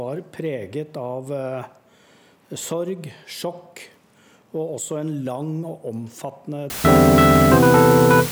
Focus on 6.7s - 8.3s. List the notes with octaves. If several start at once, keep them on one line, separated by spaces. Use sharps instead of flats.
E2 D3 G3 C4 E5
E5
C3 E3 B3 C5
B4
A4
B4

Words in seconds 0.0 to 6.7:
var preget av sorg, sjokk og også en lang og omfattende